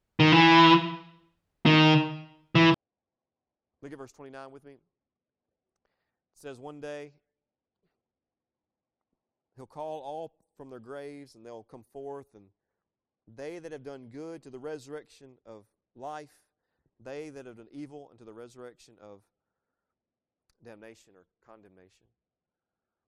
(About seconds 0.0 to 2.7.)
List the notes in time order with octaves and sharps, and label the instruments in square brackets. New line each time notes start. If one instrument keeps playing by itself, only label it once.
[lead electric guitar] D#3
E3
D#3
E3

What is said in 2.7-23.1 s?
Look at verse 29 with me. It says, One day he'll call all from their graves, and they'll come forth, and they that have done good to the resurrection of life, they that have done evil unto the resurrection of damnation or condemnation.